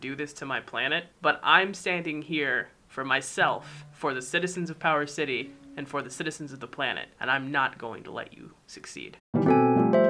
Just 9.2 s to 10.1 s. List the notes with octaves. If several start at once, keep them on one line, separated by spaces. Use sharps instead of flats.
D#3 E3 G3
B2 C4 A4 G#5
F3 G3 A3
C5 E5